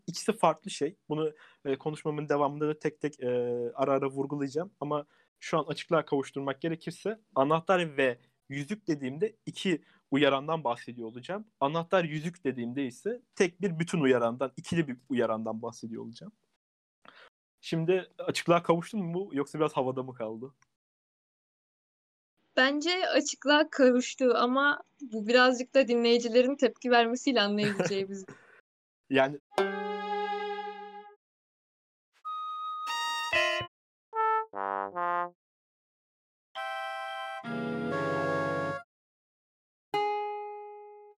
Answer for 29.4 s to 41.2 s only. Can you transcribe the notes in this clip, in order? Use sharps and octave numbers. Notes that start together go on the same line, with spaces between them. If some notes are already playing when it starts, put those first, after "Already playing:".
G3 G#4
D#6
A#5
F4 D#5 E5 F#7
A4
G2
F3
E5 G5 C6
G2 C#3 E3 A#3 F5
D2 C#5
G#4